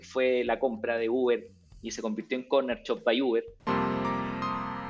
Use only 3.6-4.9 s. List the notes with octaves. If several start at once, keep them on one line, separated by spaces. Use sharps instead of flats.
F2 C3 G3 A#3 A5 C6
A#5 D6
C6 D#6